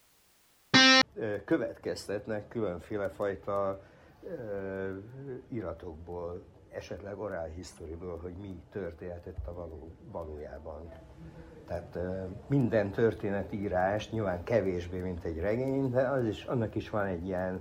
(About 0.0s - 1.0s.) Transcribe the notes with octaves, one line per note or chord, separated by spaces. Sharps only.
C4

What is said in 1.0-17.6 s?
következtetnek különféle fajta iratokból, esetleg oral historyból, hogy mi történhetett a való, valójában. Tehát minden történetírás nyilván kevésbé, mint egy regény, de az is, annak is van egy ilyen